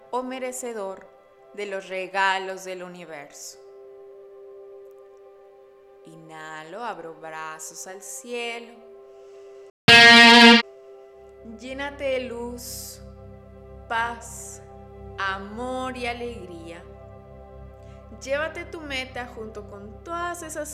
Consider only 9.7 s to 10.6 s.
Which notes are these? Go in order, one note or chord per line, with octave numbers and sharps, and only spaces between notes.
A#3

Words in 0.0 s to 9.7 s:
o merecedor de los regalos del universo. Inhalo, abro brazos al cielo.